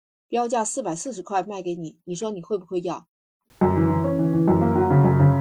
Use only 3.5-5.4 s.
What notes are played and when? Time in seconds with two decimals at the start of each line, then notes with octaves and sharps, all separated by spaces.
3.61 F#2
3.76 E3
3.89 E3
4.04 C#4
4.19 E3
4.33 E3
4.48 F#2
4.61 A#3
4.75 F#3
4.90 C#3
5.04 F#2
5.20 C#3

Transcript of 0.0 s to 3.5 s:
标价四百四十块卖给你，你说你会不会要？